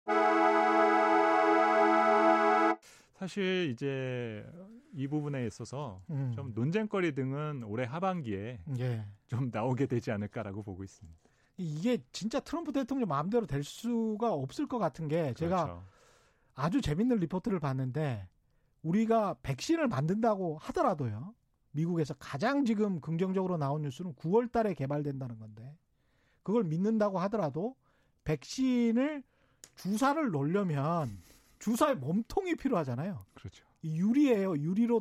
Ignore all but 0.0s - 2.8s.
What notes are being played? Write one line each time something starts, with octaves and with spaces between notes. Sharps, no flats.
A3 E4 G#4 E5 F#5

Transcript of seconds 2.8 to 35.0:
사실 이제 이 부분에 있어서 음. 좀 논쟁거리 등은 올해 하반기에 예. 좀 나오게 되지 않을까라고 보고 있습니다. 이게 진짜 트럼프 대통령 마음대로 될 수가 없을 것 같은 게 제가 그렇죠. 아주 재밌는 리포트를 봤는데 우리가 백신을 만든다고 하더라도요. 미국에서 가장 지금 긍정적으로 나온 뉴스는 9월 달에 개발된다는 건데 그걸 믿는다고 하더라도 백신을 주사를 놓으려면 주사에 몸통이 필요하잖아요. 그렇죠. 이 유리예요. 유리로